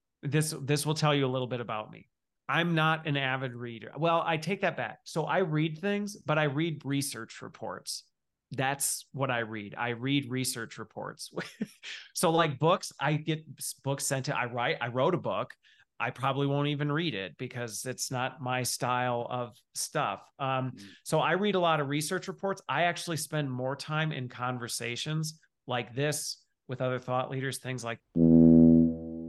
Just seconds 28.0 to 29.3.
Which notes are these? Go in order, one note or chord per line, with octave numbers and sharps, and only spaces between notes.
E2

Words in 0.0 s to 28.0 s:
this. This will tell you a little bit about me. I'm not an avid reader. Well, I take that back. So I read things, but I read research reports. That's what I read. I read research reports. so like books, I get books sent to I write I wrote a book. I probably won't even read it because it's not my style of stuff. Um, mm-hmm. so I read a lot of research reports. I actually spend more time in conversations like this with other thought leaders, things like